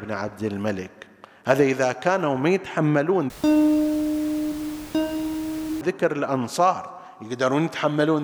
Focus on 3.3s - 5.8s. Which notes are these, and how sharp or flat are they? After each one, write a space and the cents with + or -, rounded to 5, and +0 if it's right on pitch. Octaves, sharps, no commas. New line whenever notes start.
D#4 -40
D#4 +15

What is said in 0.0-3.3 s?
بن عبد الملك. هذا إذا كانوا ما يتحملون